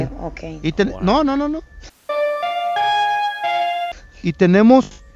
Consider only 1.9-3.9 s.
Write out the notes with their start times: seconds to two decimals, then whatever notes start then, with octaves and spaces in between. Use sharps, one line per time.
2.09 D5
2.42 F5
2.76 G#5
3.44 F5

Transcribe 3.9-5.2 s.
Y tenemos